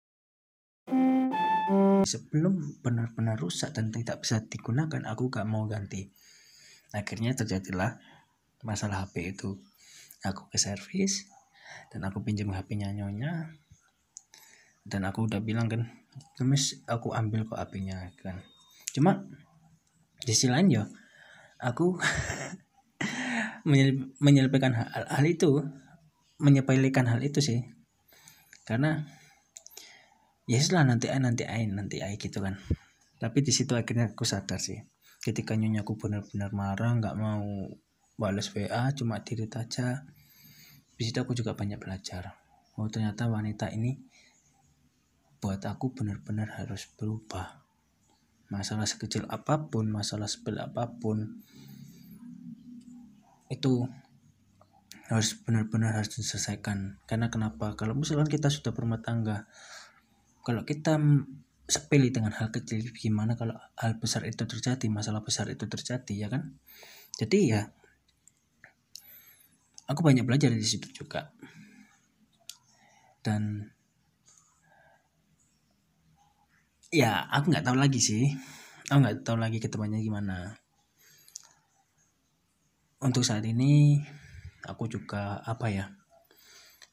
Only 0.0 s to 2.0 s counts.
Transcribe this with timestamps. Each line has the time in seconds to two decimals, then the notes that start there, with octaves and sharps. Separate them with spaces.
0.90 C4
1.34 A5
1.69 G3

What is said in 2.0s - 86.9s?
Sebelum benar-benar rusak dan tidak bisa digunakan aku gak mau ganti. Akhirnya terjadilah masalah HP itu. Aku ke servis dan aku pinjam HP-nya nyonya dan aku udah bilang kan kemis aku ambil kok HP-nya kan. Cuma di sisi lain ya aku menyelipkan hal, hal itu menyepelekan hal itu sih karena ya setelah nanti ay nanti ay nanti ay gitu kan. Tapi di situ akhirnya aku sadar sih ketika nyonya aku benar-benar marah nggak mau balas WA cuma diri aja di situ aku juga banyak belajar. Oh ternyata wanita ini buat aku benar-benar harus berubah. Masalah sekecil apa pun masalah sepele apa pun itu harus benar-benar harus diselesaikan. Karena kenapa? Kalau misalkan kita sudah berumah tangga kalau kita sepele dengan hal kecil gimana kalau hal besar itu terjadi masalah besar itu terjadi ya kan? Jadi ya aku banyak belajar di situ juga. Dan ya aku nggak tahu lagi sih. Aku nggak tahu lagi ketemuannya gimana. Untuk saat ini aku juga apa ya